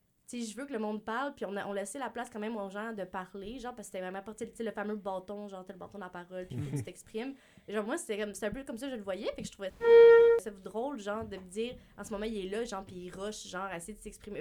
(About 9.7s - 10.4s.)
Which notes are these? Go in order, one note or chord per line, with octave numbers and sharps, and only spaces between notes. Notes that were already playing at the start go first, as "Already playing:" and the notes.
A#4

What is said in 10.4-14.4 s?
ça drôle, genre, de me dire, en ce moment, il est là, genre, puis il rush, genre, essayer de s'exprimer.